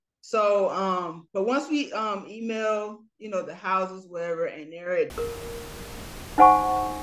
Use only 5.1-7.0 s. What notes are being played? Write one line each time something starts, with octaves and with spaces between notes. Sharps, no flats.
A#4
D#4 C5 F#5 G#5 B5 C#6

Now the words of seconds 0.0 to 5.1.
So, um, but once we um email, you know, the houses, whatever, and narrow it